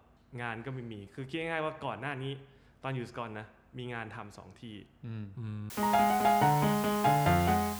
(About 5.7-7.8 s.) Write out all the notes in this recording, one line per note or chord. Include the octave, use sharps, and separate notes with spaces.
G#3
A#5
F5 G#5
G#3
F#5
G#3 F5 G#5
D3 F#5 A#5
G#3
G#3
D3 F5 G#5
F2 F5
G#3 F#5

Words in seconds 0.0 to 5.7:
งานก็ไม่มี คือคิดง่ายๆว่าก่อนหน้านี้ตอนอยู่สกอตนะมีงานทำสองที่อืมอื